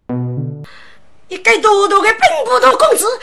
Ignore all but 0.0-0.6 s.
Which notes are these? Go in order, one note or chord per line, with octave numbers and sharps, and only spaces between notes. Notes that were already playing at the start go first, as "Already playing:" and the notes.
B2
D3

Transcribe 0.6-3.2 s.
你给多多的并不多工资，